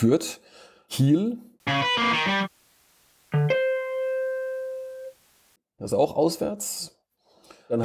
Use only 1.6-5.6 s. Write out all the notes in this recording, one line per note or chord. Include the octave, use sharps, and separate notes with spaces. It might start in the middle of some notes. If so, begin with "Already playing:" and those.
C#3
B4
A#3 B4
D#3
G3
D3
C5